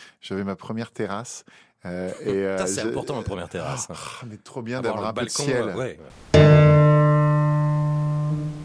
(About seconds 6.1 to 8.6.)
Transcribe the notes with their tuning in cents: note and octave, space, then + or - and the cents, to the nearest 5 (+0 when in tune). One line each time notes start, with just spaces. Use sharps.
D3 +30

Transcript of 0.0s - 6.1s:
J'avais ma première terrasse. Euh, et euh, Ça, c'est important, une première terrasse. Ah, mais trop bien Avoir d'avoir un peu de ciel, ouais, ouais.